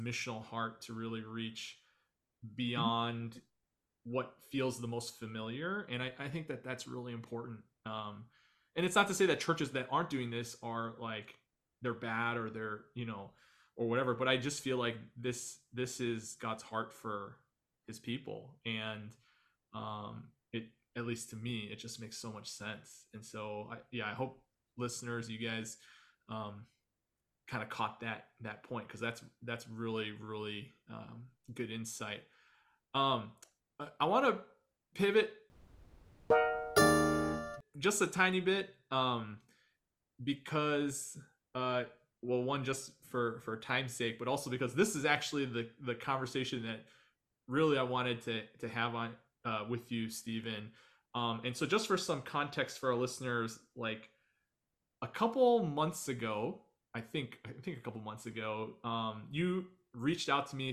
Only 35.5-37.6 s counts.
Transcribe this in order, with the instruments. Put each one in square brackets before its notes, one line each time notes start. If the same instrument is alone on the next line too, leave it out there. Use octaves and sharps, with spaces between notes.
[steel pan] A#4 D#5 F#5
[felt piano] D#2 D#3 G#4 [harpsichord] D5 F5